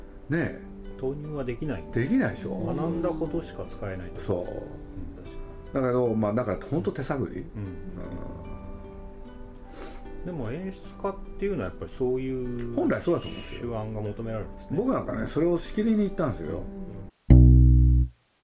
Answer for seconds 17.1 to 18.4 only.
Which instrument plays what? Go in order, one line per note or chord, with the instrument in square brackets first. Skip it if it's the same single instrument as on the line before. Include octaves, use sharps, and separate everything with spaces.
[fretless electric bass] B1